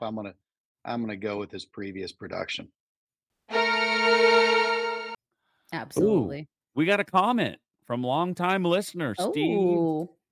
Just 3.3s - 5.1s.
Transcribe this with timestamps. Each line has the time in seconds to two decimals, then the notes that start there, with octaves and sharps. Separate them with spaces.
3.52 A3 A#4 A#5 F6 C#7